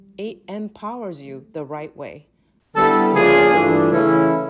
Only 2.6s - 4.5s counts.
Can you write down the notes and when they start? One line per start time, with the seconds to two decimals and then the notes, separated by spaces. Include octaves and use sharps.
2.75 D3 G3 B3 E4 A4
3.13 C#3 F3 A#3 D4 F4 G#4
3.52 G2 E3 A3 D4 F4
3.91 C#3 E3 A3 C#4 E4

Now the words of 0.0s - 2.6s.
it empowers you the right way.